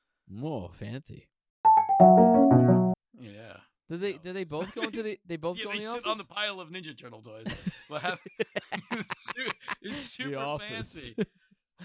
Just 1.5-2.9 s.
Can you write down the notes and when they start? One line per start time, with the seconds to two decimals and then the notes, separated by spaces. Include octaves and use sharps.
1.65 A5
1.77 G#5
1.89 G5
2.00 F#3 E5 F#5
2.17 A#3
2.34 C#4
2.51 B2
2.68 F#3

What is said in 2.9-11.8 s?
Yeah. Do they do they both go into the they both yeah, go they in the sit office? on the pile of Ninja Turtle toys. What happened? it's su- it's super office. fancy.